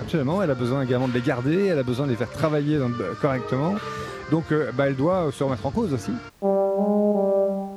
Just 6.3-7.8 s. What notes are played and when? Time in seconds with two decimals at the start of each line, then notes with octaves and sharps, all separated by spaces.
6.42 G3
6.78 G#3
7.14 G3